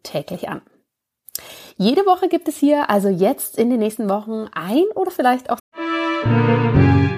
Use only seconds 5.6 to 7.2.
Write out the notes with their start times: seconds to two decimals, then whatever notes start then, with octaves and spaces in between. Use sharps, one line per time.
5.77 E4 D5 E5
6.25 A#2 D3 A#3 B3
6.75 F#2 C#3 F4 G4 G#5